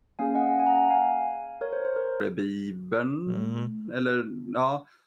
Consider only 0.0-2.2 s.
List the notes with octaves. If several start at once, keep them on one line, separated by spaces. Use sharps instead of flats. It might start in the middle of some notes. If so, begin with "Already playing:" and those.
A#3 C#4 G#4 F5 G#5
D#5 F#5
G#5
F#5 A#5
F5 G#5
A#4 C#5
C5
C5
A#4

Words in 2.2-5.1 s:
det är Bibeln. Mm. Eller ja,